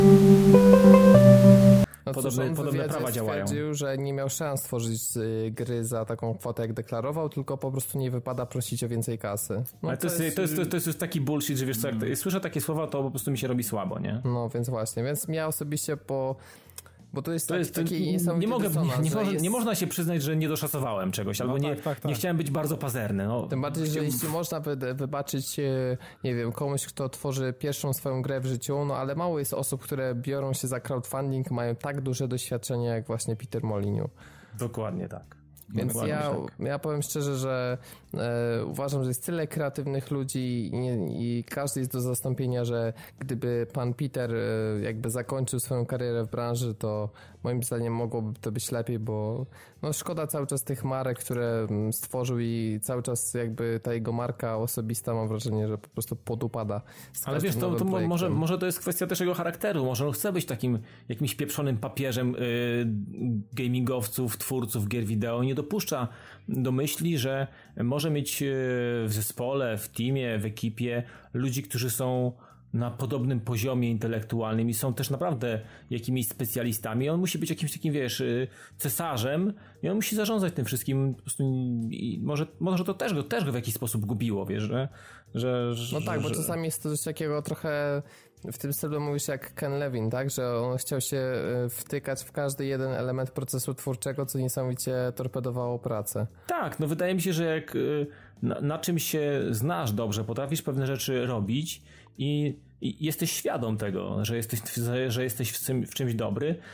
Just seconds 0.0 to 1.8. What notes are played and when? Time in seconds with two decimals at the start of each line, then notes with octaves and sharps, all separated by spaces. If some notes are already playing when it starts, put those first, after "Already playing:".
Already playing: D3 G3 G#3 G4
0.23 G3
0.53 G3 B4
0.73 C5
0.84 G3
0.94 C5
1.14 B2 D5
1.44 G3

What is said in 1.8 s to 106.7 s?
No podobny, podobne prawa działają. stwierdził, że nie miał szans tworzyć y, gry za taką kwotę, jak deklarował, tylko po prostu nie wypada prosić o więcej kasy. No, Ale to jest, to, jest, to, jest, to jest już taki bullshit, że wiesz co, jak to, słyszę takie słowa, to po prostu mi się robi słabo, nie? No, więc właśnie, więc ja osobiście po... Bo to jest, To taki, jest, taki nie, niesamowity mogę, nie, dysonans, nie, że mo- jest... nie można się przyznać, że nie doszacowałem czegoś, albo nie, tak, tak, tak. nie chciałem być bardzo pazerny. No, Tym bardziej, że jeśli można wy, wybaczyć, e, nie wiem, komuś, kto tworzy pierwszą swoją grę w życiu, no ale mało jest osób, które biorą się za crowdfunding, mają tak duże doświadczenie jak właśnie Peter Moliniu. Dokładnie tak. Więc Dokładnie ja, tak. ja powiem szczerze, że e, uważam, że jest tyle kreatywnych ludzi i, nie, i każdy jest do zastąpienia, że gdyby pan Peter e, jakby zakończył swoją karierę w branży, to moim zdaniem mogłoby to być lepiej, bo no szkoda cały czas tych marek, które mm, stworzył i cały czas jakby ta jego marka osobista mam wrażenie, że po prostu podupada. Ale wiesz, to, to może, może to jest kwestia też jego charakteru. Może on chce być takim jakimś pieprzonym papieżem y, gamingowców, twórców gier wideo. Nie dopuszcza do myśli, że może mieć y, w zespole, w teamie, w ekipie ludzi, którzy są na podobnym poziomie intelektualnym i są też naprawdę jakimiś specjalistami. On musi być jakimś takim, wiesz, y, cesarzem i on musi zarządzać tym wszystkim. Po prostu i może, może to też go, też go w jakiś sposób gubiło, wiesz, że... że No tak, bo że... czasami jest to coś takiego trochę w tym stylu mówisz jak Ken Levin, tak? Że on chciał się y, wtykać w każdy jeden element procesu twórczego, co niesamowicie torpedowało pracę. Tak, no wydaje mi się, że jak y, na, na czymś się znasz dobrze, potrafisz pewne rzeczy robić i, i jesteś świadom tego, że jesteś, że jesteś w, czym, w czymś dobry,